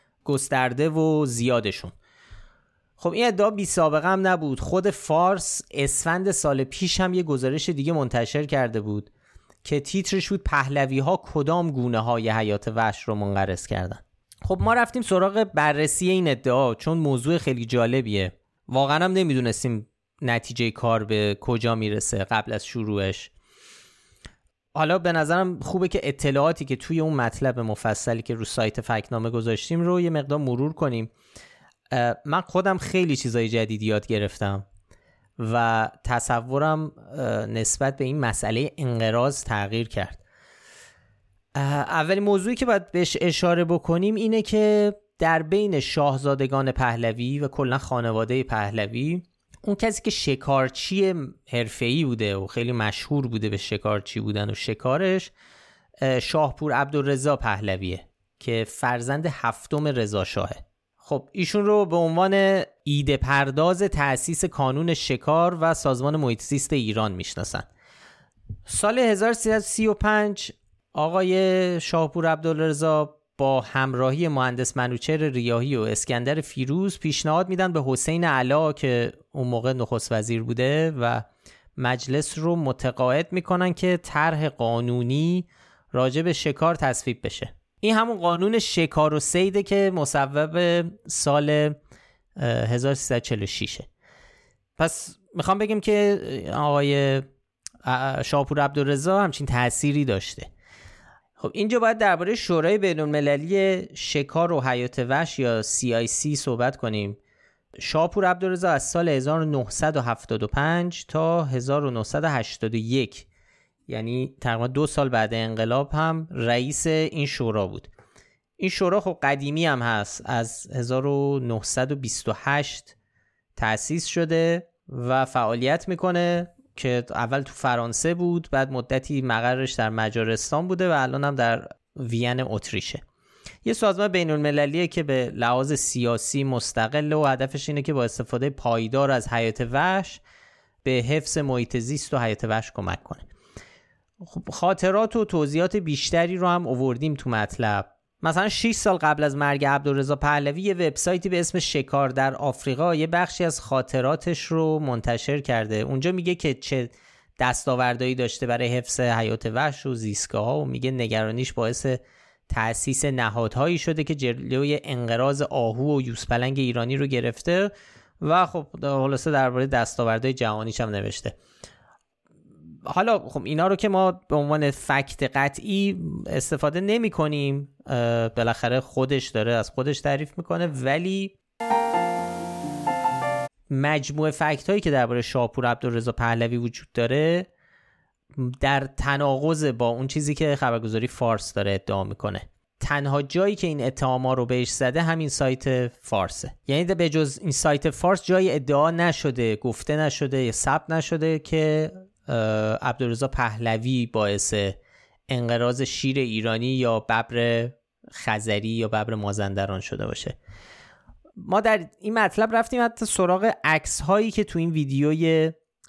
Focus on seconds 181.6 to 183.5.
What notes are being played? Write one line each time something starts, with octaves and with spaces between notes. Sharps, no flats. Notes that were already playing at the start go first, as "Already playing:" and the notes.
Already playing: A#3 F5 A5
A#3 G5 A#5
F3 F5 A5
F2
F3
D3
C4 F5 A5
F5 A5
C3
D5 F5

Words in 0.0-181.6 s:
گسترده و زیادشون. خب این ادعا بی سابقه هم نبود. خود فارس اسفند سال پیش هم یه گزارش دیگه منتشر کرده بود. که تیترش بود پهلوی ها کدام گونه های حیات وحش رو منقرض کردن. خب ما رفتیم سراغ بررسی این ادعا چون موضوع خیلی جالبیه. واقعا هم نمی‌دونستیم نتیجه کار به کجا می‌رسه قبل از شروعش. حالا به نظرم خوبه که اطلاعاتی که توی اون مطلب مفصلی که رو سایت فکنامه گذاشتیم رو یه مقدار مرور کنیم. من خودم خیلی چیزای جدید یاد گرفتم. و تصورم نسبت به این مسئله انقراض تغییر کرد. اولین موضوعی که باید بهش اشاره بکنیم اینه که در بین شاهزادگان پهلوی و کلا خانواده پهلوی اون کسی که شکارچی حرفه‌ای بوده و خیلی مشهور بوده به شکارچی بودن و شکارش شاهپور عبدالرضا پهلویه که فرزند هفتم رضا شاهه. خب ایشون رو به عنوان ایده پرداز تأسیس کانون شکار و سازمان محیط زیست ایران می‌شناسن. سال 1335 آقای شاهپور عبدالرضا با همراهی مهندس منوچر ریاهی و اسکندر فیروز پیشنهاد میدن به حسین علا که اون موقع نخست وزیر بوده و مجلس رو متقاعد می‌کنن که طرح قانونی راجع به شکار تصویب بشه. این همون قانون شکار و سیده که مصوب سال 1346 پس می‌خوام بگم که آقای شاپور عبدالرضا همچین تأثیری داشته. خب اینجا باید درباره شورای بین المللی شکار و حیات وحش یا CIC صحبت کنیم. شاپور عبدالرضا از سال 1975 تا 1981 یعنی تقریبا دو سال بعد انقلاب هم رئیس این شورا بود. این شورا خب قدیمی هم هست از 1928 تأسیس شده و فعالیت می‌کنه که اول تو فرانسه بود بعد مدتی مقرش در مجارستان بوده و الان هم در وین اتریشه. یه سازمان بین المللیه که به لحاظ سیاسی مستقل و هدفش اینه که با استفاده پایدار از حیات وحش به حفظ محیط زیست و حیات وحش کمک کنه. خاطرات و توضیحات بیشتری رو هم اووردیم تو مطلب. مثلا 6 سال قبل از مرگ عبدالرضا پهلوی یه وبسایتی به اسم شکار در آفریقا یه بخشی از خاطراتش رو منتشر کرده. اونجا میگه که چه دستاوردهایی داشته برای حفظ حیات وحش و زیستگاه ها و میگه نگرانیش باعث تأسیس نهادهایی شده که جلوی انقراض آهو و یوسپلنگ ایرانی رو گرفته و خب خلاصه درباره دستاوردهای جهانیش هم نوشته. حالا خب اینا رو که ما به عنوان فکت قطعی استفاده نمی کنیم بالاخره خودش داره از خودش تعریف می‌کنه ولی